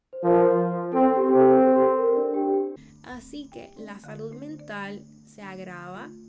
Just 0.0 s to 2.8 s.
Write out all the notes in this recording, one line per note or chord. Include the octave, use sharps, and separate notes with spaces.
C5
F3 A#4
C4 A4
G4
C4 G4
A4
G4
A4
A#4
D4 D5
G4 G5